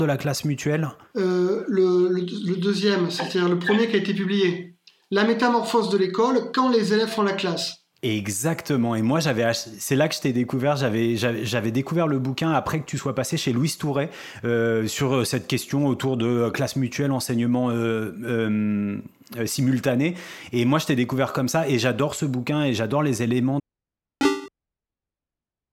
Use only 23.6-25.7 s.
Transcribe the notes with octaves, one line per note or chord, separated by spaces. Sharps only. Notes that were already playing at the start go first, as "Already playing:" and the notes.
C#4 D4 G4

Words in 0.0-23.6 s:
la classe mutuelle euh, le, deuxième, c'est-à-dire le premier qui a été publié. La métamorphose de l'école quand les élèves font la classe. Exactement. Et moi, j'avais, c'est là que je t'ai découvert. J'avais, j'avais découvert le bouquin après que tu sois passé chez Louise Touret euh, sur euh, cette question autour de classe mutuelle, enseignement simultanée. Et moi, je t'ai découvert comme ça et j'adore ce bouquin et j'adore les éléments